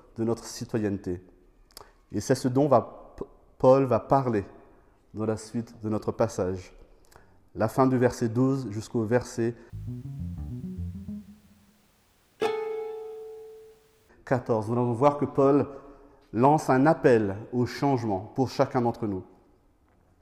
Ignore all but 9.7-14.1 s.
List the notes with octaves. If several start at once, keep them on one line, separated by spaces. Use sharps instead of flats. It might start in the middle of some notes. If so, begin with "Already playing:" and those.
G#1
B2
C#3
F2
D2
B2
F#3
F2
G3
G#3
G#4 A4 F#5 G#5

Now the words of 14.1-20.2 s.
14. Nous allons voir que Paul lance un appel au changement pour chacun d'entre nous.